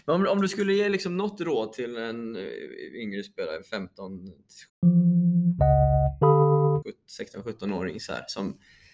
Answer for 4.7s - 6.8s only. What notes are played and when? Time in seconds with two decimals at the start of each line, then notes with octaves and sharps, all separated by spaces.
4.83 E3 F3
5.59 G#1 C#2 C#3 D#5 F#5
6.21 D3 G4 A4 F5 B5 D#6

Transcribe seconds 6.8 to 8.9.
16-17-åring som